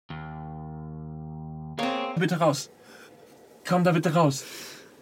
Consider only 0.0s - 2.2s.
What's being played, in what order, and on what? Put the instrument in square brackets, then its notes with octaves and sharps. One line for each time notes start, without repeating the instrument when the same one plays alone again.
[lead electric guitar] D#2
[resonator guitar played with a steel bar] A#3 C4 [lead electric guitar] G#4 C#5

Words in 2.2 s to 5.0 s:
bitte raus. Komm da bitte raus.